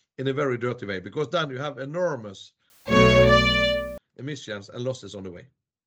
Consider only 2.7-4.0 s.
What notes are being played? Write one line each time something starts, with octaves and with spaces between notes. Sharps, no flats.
B1 B2 A3 C#5
D5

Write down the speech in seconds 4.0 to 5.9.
emissions and losses on the way.